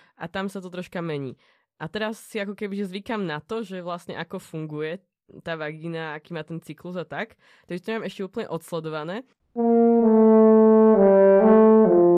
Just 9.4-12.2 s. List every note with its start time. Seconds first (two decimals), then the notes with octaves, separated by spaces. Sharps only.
9.58 A#3
10.03 A3
10.95 G3
11.41 A3
11.86 F3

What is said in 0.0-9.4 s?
a tam sa to troška mení. A teraz si ako keby, že zvykám na to, že vlastne ako funguje tá vagína, aký má ten cyklus a tak. Takže to mám ešte úplne odsledované.